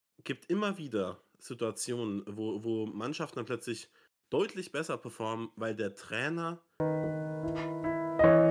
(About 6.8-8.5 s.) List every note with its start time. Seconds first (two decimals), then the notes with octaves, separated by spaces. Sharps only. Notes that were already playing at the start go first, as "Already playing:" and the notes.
Already playing: D#3 B4
7.04 D#3
7.43 E4
7.84 E4
8.19 D#5
8.23 E3 C#5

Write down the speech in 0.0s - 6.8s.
gibt immer wieder Situationen, wo, wo Mannschaften dann plötzlich deutlich besser performen, weil der Trainer